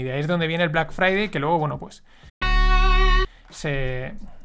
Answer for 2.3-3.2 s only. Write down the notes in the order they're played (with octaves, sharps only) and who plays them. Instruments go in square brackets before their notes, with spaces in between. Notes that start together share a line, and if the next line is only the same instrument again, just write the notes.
[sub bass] D1 [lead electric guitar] F#4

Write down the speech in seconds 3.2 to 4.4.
se,